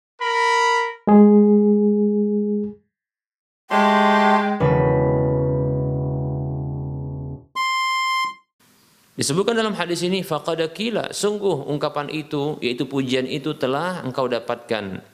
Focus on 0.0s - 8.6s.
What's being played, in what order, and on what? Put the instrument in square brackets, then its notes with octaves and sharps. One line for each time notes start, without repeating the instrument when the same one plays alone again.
[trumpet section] A#4 B5
[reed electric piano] G#3 G#4
[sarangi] G#3 [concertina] A3 G4 C6 [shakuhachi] G5
[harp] E1 C#3 E3 B4 B5
[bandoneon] C6